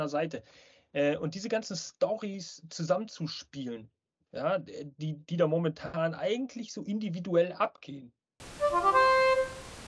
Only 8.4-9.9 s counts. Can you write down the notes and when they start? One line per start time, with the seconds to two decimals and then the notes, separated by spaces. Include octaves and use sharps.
8.62 D5
8.72 F4
8.83 G4
8.93 C5